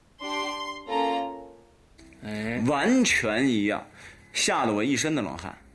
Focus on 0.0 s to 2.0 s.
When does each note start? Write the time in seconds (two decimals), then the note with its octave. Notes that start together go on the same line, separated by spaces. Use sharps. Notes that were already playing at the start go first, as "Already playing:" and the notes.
0.22 D4 G4 C6
0.88 A#3 C#4 F4 A4 A#5